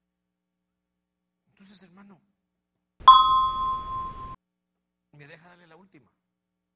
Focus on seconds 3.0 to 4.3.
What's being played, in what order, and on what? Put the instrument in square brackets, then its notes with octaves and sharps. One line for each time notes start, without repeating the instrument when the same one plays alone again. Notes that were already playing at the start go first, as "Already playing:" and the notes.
[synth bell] C6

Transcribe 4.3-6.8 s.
¿me deja darle la última?